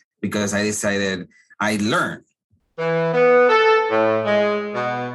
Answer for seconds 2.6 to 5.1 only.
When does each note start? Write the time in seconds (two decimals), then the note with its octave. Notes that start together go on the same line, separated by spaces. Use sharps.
2.78 E3
3.14 B3
3.49 A4
3.90 A2
4.25 G#3
4.75 B2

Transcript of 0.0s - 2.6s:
because I decided I learned